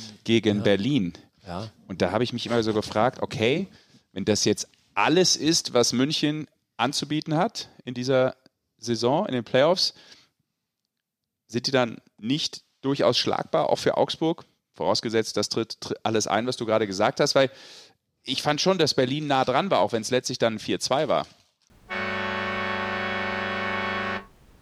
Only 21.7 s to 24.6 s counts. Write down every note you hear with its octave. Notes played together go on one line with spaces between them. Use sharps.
G2 A3 F#4 C#5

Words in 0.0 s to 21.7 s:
gegen Berlin. Ja. Und da habe ich mich immer so gefragt, okay, wenn das jetzt alles ist, was München anzubieten hat in dieser Saison, in den Playoffs, sind die dann nicht durchaus schlagbar, auch für Augsburg? Vorausgesetzt, das tritt, alles ein, was du gerade gesagt hast, weil ich fand schon, dass Berlin nah dran war, auch wenn es letztlich dann 4-2 war.